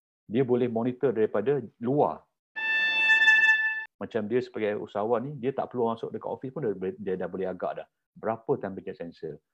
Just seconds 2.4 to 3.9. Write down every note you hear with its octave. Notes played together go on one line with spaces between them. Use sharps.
A5